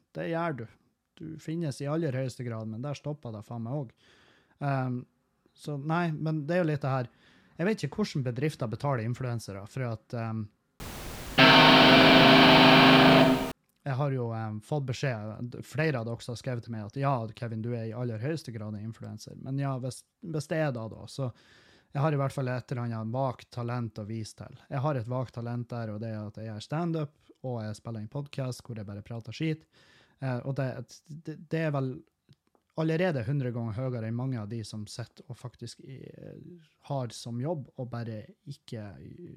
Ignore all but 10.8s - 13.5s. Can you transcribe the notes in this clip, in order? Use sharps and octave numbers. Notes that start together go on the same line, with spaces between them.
C3 D#3